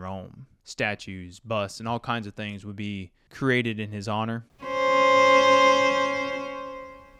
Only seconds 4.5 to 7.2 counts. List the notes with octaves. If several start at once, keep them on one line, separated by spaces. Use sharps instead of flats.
C#4 C5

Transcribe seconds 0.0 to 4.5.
Rome statues, busts, and all kinds of things would be created in his honor.